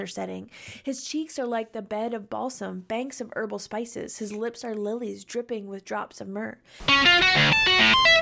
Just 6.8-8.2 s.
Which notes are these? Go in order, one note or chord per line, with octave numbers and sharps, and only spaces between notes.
C#4
F4
F#4
D2
A5
F#4
A2
C6
E5